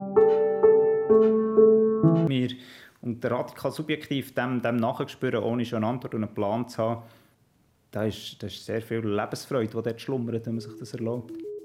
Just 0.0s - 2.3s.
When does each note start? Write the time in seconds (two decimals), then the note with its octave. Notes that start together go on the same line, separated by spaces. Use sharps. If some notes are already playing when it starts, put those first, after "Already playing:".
Already playing: G3
0.16 A4
0.63 A4
1.10 A3
1.57 A3
2.03 E3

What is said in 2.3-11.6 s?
mir. Und radikal subjektiv dem, dem nachspüren, ohne schon eine Antwort und einen Plan zu haben, da ist, da ist sehr viel Lebensfreude, die dort schlummert, wenn man sich das erlaubt.